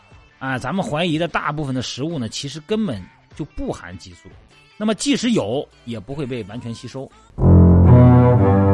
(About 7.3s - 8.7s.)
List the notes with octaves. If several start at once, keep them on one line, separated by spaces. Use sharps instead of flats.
F1
B2
G2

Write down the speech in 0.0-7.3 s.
啊，咱们怀疑的大部分的食物呢，其实根本就不含激素。那么即使有，也不会被完全吸收，